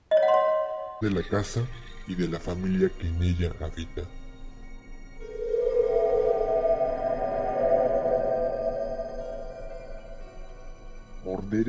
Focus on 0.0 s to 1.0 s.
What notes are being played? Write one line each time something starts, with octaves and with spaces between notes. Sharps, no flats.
D#5
C#5
F#5
C6
C#5